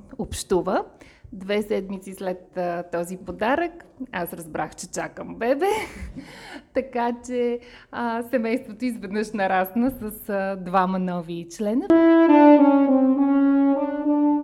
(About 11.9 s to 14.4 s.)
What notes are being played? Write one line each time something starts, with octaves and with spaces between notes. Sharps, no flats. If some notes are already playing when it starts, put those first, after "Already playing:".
Already playing: E4
D4
C#4
C4
C#4
D4
D4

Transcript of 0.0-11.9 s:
общува. Две седмици след а, този подарък. Аз разбрах, че чакам бебе, така че а, семейството изведнъж нарасна с а, двама нови члена.